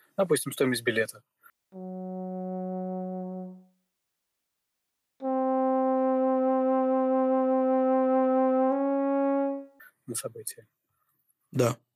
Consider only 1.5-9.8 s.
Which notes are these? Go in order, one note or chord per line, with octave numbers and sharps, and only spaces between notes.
F#3
C4
C#4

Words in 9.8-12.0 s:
на событие. Да.